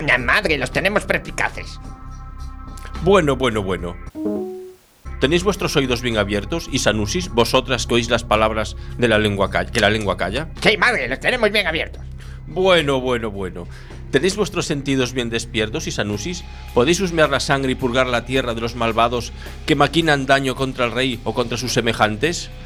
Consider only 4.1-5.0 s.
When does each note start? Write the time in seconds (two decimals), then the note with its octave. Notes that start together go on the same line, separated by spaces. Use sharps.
4.15 D#4
4.25 G#3
4.35 F#4